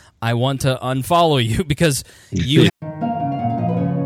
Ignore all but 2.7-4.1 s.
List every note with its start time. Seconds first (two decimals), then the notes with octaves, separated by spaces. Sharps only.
2.82 D#3
3.01 A#3 F5
3.20 C#3
3.32 F5
3.39 A#2 F#5
3.50 F5
3.57 F3 D#5
3.68 B4
3.77 C#3 C#5